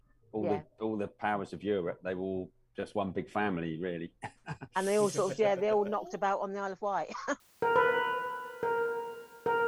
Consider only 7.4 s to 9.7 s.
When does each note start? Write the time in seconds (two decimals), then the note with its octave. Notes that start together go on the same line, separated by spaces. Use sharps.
7.62 A#4
7.76 B4
8.63 A#4
9.46 A#4